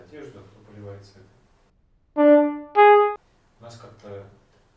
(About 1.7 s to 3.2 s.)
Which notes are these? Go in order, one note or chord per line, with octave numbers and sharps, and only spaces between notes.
D4
G#4